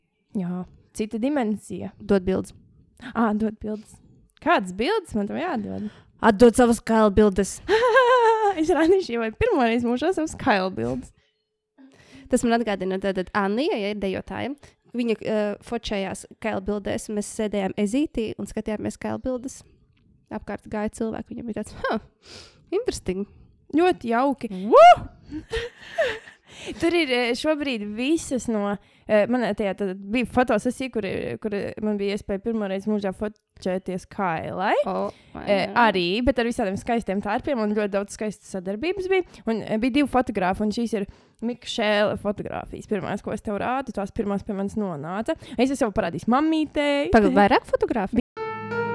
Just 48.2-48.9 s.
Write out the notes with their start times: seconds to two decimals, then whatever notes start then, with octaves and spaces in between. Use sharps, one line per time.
48.37 A2 E3 G#3 A4
48.71 A#4